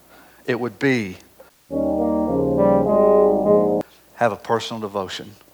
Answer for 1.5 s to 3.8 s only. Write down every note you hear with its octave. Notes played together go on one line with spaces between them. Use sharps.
D#2 D#3 G3 C#4
A#3
D#2 C#3 F3
G3
G#1 G#2 G3 G#3
A#1 G#2 F3 G#3